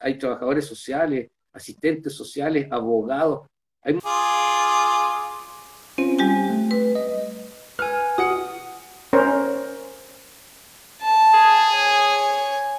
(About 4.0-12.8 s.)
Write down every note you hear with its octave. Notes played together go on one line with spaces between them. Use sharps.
F4 G#4 D6
C4 C#4 F4 C5
G3 G4 G#5
A3
B4
D#5
B4 G#5 F6
F#4 F#5 D#6 C#7
C#4 A#4 C5
A5
G#4
C#5 G#5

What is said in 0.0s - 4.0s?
hay trabajadores sociales, asistentes sociales, abogados, hay un